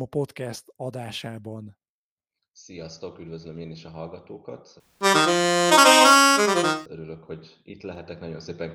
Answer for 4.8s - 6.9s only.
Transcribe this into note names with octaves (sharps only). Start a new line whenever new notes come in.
G3
D#3
F3
D#4
C#4
C4 D#4
C4
C#4
G#3
G3
F3
D#3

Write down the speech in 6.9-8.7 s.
Örülök, hogy itt lehetek. Nagyon szépen